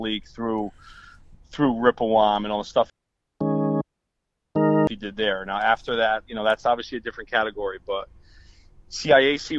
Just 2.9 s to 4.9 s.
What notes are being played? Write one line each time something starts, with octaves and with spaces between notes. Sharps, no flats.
D#3 G#3 C#4
D#3 G#3 D#4 A#4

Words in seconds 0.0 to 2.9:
League through through Rippowam and all the stuff